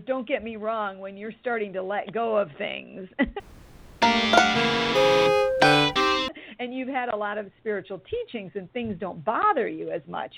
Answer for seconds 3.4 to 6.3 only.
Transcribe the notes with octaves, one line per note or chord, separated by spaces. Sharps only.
A3 A#3 D4 G4
F5 F#5
C#3 E3 A#3
G#4 C5
D3 B4 G5
C4 D#4 G4 C5